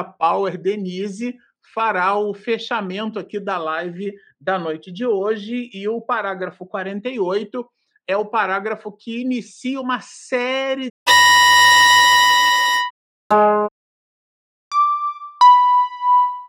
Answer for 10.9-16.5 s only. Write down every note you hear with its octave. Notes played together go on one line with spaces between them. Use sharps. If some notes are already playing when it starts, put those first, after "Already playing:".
B5 A#6
G#3
D6
B5